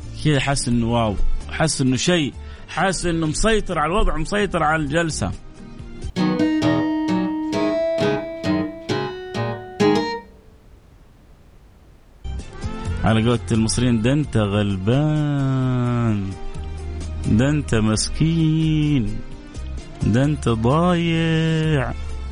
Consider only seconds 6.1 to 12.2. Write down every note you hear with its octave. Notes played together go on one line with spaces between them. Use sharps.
D#2 D#3 F#3 B3
D#4
E2 B2 G#3 D#4
A#2 F#3
F#2 D#3 G#3 E4
D#2 C#3 G#3
F#2 D#3 G#3
F#2 C#3 G#3 F#4
A#2 G#3
D#2 D#3 G#3 G#4
A#4